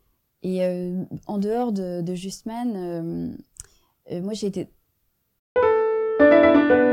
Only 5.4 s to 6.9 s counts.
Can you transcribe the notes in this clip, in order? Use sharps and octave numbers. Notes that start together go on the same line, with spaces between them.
B4
A4
D4 D5
E4 E5
E4 E5
D4 D5
B3 B4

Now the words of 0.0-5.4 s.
et euh, en dehors de, de Justman, moi j'ai été